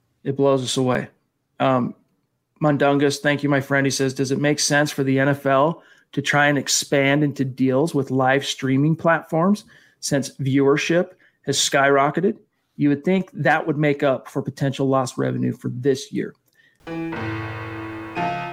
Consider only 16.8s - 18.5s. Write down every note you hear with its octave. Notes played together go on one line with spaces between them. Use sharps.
E3
F#1 A2
C#2 F3 D#7